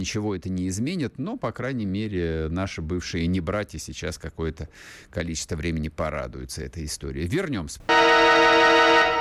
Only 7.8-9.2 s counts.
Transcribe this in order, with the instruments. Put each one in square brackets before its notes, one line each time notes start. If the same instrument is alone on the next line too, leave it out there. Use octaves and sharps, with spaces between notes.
[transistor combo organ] E4 A#4 D#5 F#5 A#5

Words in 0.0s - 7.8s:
ничего это не изменит, но, по крайней мере, наши бывшие не братья сейчас какое-то количество времени порадуются этой историей. Вернемся